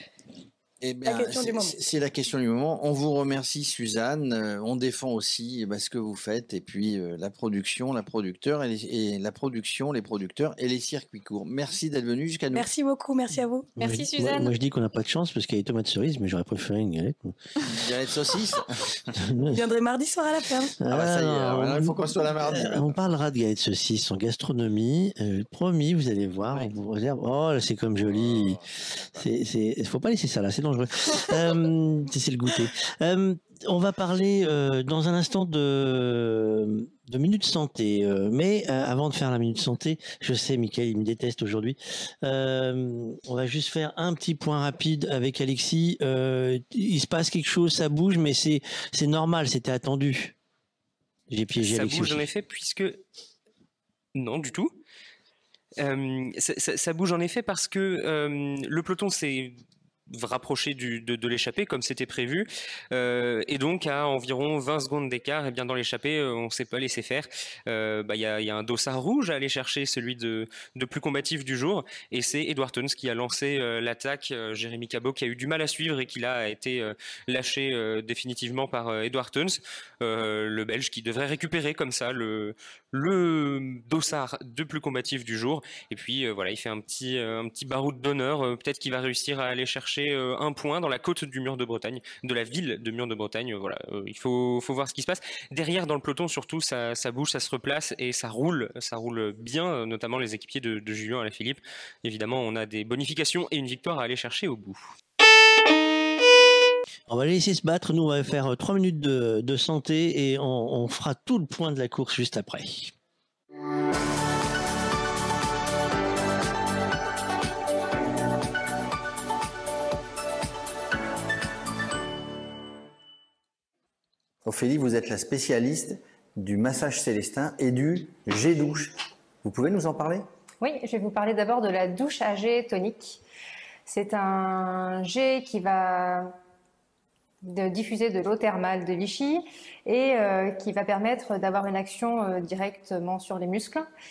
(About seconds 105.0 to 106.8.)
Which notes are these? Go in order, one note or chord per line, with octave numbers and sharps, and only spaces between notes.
A4
D#4
B4